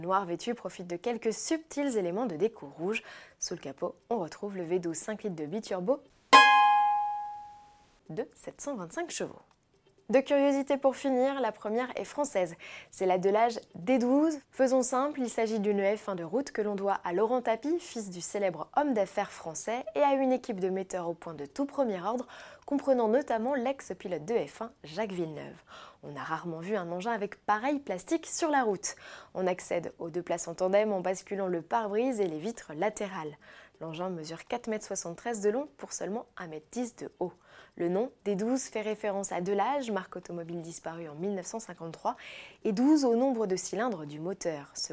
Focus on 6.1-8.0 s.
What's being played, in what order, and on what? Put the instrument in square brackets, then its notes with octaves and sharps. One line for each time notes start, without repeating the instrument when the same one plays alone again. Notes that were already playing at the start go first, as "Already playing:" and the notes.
[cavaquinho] G#5 C6